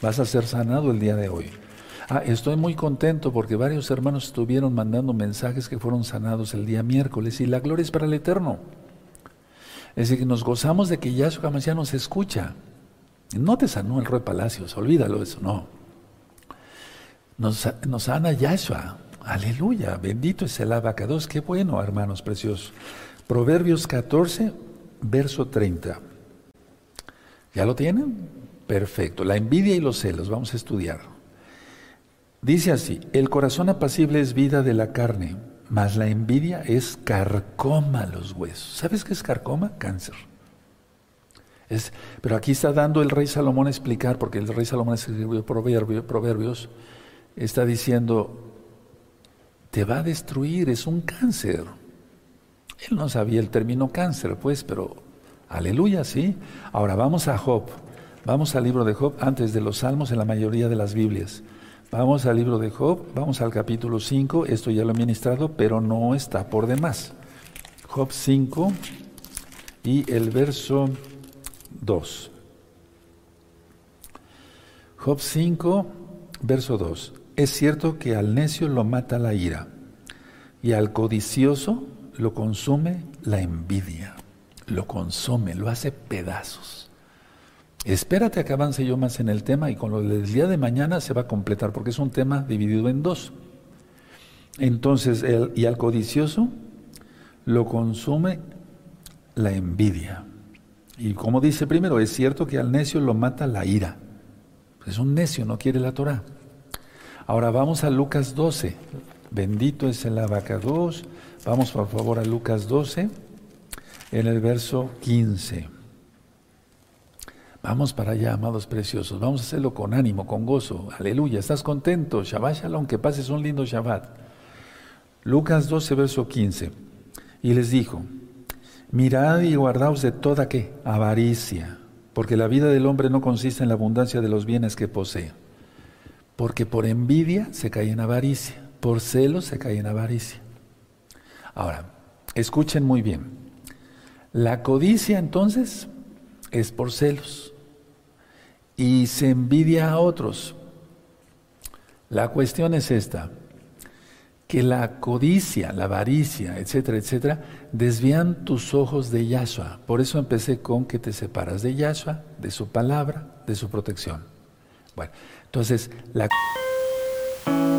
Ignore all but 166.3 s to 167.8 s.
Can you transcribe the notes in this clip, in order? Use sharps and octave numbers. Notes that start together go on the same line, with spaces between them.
A#5 C#6
C5
E3 C#4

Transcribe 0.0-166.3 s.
Vas a ser sanado el día de hoy. Ah, estoy muy contento porque varios hermanos estuvieron mandando mensajes que fueron sanados el día miércoles y la gloria es para el Eterno. Es decir, que nos gozamos de que Yahshua Mashiach nos escucha. No te sanó el rey Palacios, olvídalo eso, no. Nos, sana Yahshua. Aleluya, bendito es el abacados. Qué bueno, hermanos preciosos. Proverbios 14, verso 30. ¿Ya lo tienen? Perfecto. La envidia y los celos, vamos a estudiar. Dice así, el corazón apacible es vida de la carne, mas la envidia es carcoma los huesos. ¿Sabes qué es carcoma? Cáncer. Es, pero aquí está dando el rey Salomón a explicar, porque el rey Salomón escribió proverbios está diciendo, te va a destruir, es un cáncer. Él no sabía el término cáncer, pues, pero aleluya, sí. Ahora vamos a Job, vamos al libro de Job antes de los salmos en la mayoría de las Biblias. Vamos al libro de Job, vamos al capítulo 5, esto ya lo he ministrado, pero no está por demás. Job 5 y el verso 2. Job 5, verso 2. Es cierto que al necio lo mata la ira y al codicioso lo consume la envidia. Lo consume, lo hace pedazos. Espérate a que avance yo más en el tema y con lo del día de mañana se va a completar porque es un tema dividido en dos. Entonces, el, y al codicioso lo consume la envidia. Y como dice primero, es cierto que al necio lo mata la ira. Es un necio, no quiere la Torah. Ahora vamos a Lucas 12. Bendito es el abacados. Vamos por favor a Lucas 12, en el verso 15. Vamos para allá, amados preciosos. Vamos a hacerlo con ánimo, con gozo. Aleluya. ¿Estás contento? Shabbat Shalom, que pases un lindo Shabbat. Lucas 12, verso 15. Y les dijo, mirad y guardaos de toda qué? Avaricia, porque la vida del hombre no consiste en la abundancia de los bienes que posee. Porque por envidia se cae en avaricia, por celos se cae en avaricia. Ahora, escuchen muy bien. La codicia entonces es por celos y se envidia a otros. La cuestión es esta, que la codicia, la avaricia, etcétera, etcétera, desvían tus ojos de Yahshua. Por eso empecé con que te separas de Yahshua, de su palabra, de su protección. Bueno, entonces, la